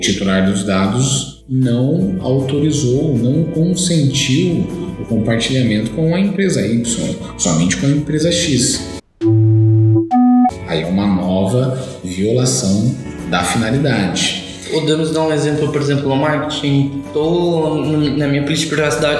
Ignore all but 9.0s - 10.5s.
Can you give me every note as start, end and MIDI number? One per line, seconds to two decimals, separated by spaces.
9.23 9.94 45
10.13 10.44 59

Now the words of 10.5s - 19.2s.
Aí é uma nova violação da finalidade. Podemos dar um exemplo, por exemplo, no marketing. Tô na minha política de privacidade